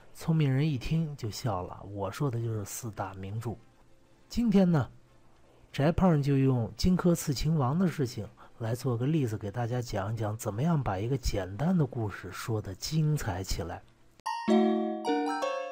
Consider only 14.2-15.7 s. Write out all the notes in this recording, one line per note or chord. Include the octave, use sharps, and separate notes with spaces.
A5 A#5 C6 A#6
A3 E4 F#4 D#5 F5 F#5
D4 A#4 F#5 A#5
G5 A#5 E6 G6
C5 C#5 F5 C#6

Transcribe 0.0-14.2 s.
聪明人一听就笑了。我说的就是四大名著。今天呢，翟胖就用荆轲刺秦王的事情。来做个例子给大家讲一讲，怎么样把一个简单的故事说得精彩起来。